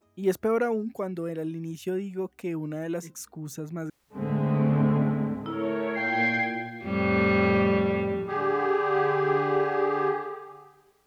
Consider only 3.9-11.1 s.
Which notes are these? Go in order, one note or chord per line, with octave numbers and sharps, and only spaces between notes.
C#2 A2 D3 G#3 A3 C4
A2 A3 E4 A#4 C#5
A#2 F4 G5 G#6 C7
F2 A2 G3
D3 G4 G#4